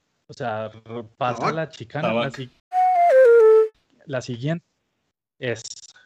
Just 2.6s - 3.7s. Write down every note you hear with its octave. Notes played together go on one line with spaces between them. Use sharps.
F#5
F5
C5
A#4
A4